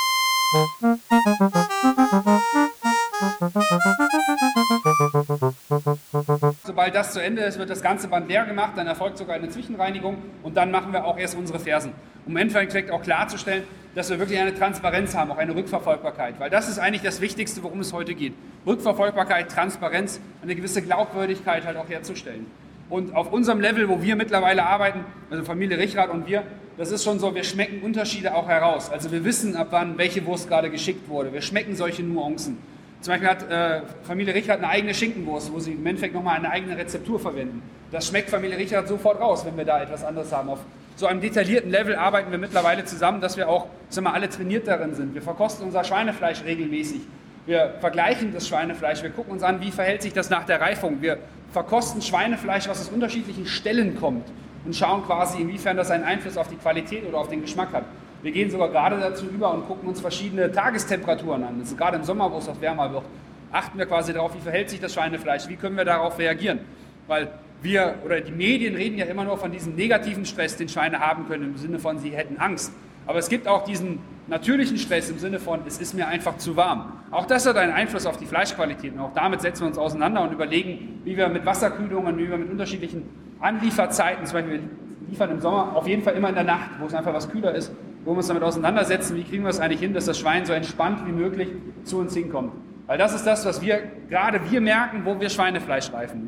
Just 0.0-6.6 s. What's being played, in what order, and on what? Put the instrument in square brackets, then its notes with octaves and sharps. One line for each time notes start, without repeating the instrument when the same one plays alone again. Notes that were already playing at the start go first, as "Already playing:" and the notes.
Already playing: [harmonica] C6
[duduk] D#3
A#3
[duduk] A#3 [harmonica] A#5
[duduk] G#3 [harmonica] G#5
[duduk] G3
[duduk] F3 [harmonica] G#4
[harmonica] G4
[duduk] C4
[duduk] C4 [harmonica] G#4
[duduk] G3
[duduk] G#3 [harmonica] A#4
[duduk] D4
[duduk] A#3 [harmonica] A#4
[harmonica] G#4
[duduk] G3
F3
G#3
[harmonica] D#5
[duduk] F3
[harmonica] F5
[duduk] G3
[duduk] D4 [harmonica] F5
[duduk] D#4 [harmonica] G#5
[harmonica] G5
[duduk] D4
[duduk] C4 [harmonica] G#5
[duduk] A#3 [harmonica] C6
[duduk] A#3
[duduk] D#3 [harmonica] D6
[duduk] D3
D3
D3
C3
D3
D3
D3
D3
D3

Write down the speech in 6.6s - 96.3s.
Sobald das zu Ende ist, wird das ganze Band leer gemacht. Dann erfolgt sogar eine Zwischenreinigung. Und dann machen wir auch erst unsere Fersen. Um im Endeffekt auch klarzustellen, dass wir wirklich eine Transparenz haben, auch eine Rückverfolgbarkeit. Weil das ist eigentlich das Wichtigste, worum es heute geht. Rückverfolgbarkeit, Transparenz, eine gewisse Glaubwürdigkeit halt auch herzustellen. Und auf unserem Level, wo wir mittlerweile arbeiten, also Familie Richrad und wir, das ist schon so, wir schmecken Unterschiede auch heraus. Also wir wissen, ab wann welche Wurst gerade geschickt wurde. Wir schmecken solche Nuancen. Zum Beispiel hat äh, Familie Richard eine eigene Schinkenwurst, wo sie im Endeffekt nochmal eine eigene Rezeptur verwenden. Das schmeckt Familie Richard sofort raus, wenn wir da etwas anderes haben. Auf so einem detaillierten Level arbeiten wir mittlerweile zusammen, dass wir auch sagen wir, alle trainiert darin sind. Wir verkosten unser Schweinefleisch regelmäßig. Wir vergleichen das Schweinefleisch, wir gucken uns an, wie verhält sich das nach der Reifung. Wir verkosten Schweinefleisch, was aus unterschiedlichen Stellen kommt und schauen quasi, inwiefern das einen Einfluss auf die Qualität oder auf den Geschmack hat. Wir gehen sogar gerade dazu über und gucken uns verschiedene Tagestemperaturen an. Also gerade im Sommer, wo es auch wärmer wird, achten wir quasi darauf, wie verhält sich das Schweinefleisch, wie können wir darauf reagieren. Weil wir oder die Medien reden ja immer nur von diesem negativen Stress, den Schweine haben können, im Sinne von, sie hätten Angst. Aber es gibt auch diesen natürlichen Stress im Sinne von, es ist mir einfach zu warm. Auch das hat einen Einfluss auf die Fleischqualität. Und auch damit setzen wir uns auseinander und überlegen, wie wir mit Wasserkühlungen, wie wir mit unterschiedlichen Anlieferzeiten, zum Beispiel liefern im Sommer auf jeden Fall immer in der Nacht, wo es einfach was kühler ist, wo wir uns damit auseinandersetzen, wie kriegen wir es eigentlich hin, dass das Schwein so entspannt wie möglich zu uns hinkommt. Weil das ist das, was wir, gerade wir merken, wo wir Schweinefleisch reifen.